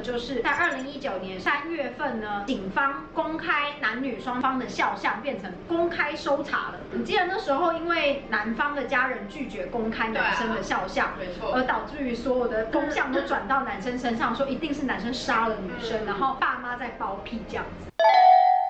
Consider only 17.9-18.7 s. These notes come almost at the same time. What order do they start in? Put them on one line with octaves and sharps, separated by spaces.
E5 A5 G5 F#5